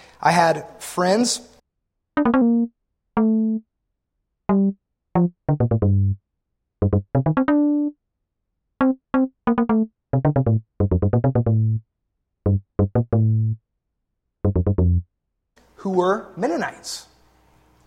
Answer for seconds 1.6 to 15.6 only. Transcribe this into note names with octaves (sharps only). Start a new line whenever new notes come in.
D4
A#3
C4
A#3
A3
G3
F3
D3
A#2
A2
G2
G2
G2
C3
D#3
C4
D4
C4
C4
A#3
A#3
A3
C3
D3
C3
A2
G2
F2
G2
A#2
C3
A#2
A2
G2
G2
A#2
A2
G2
F2
G2
F2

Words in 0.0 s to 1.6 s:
I had friends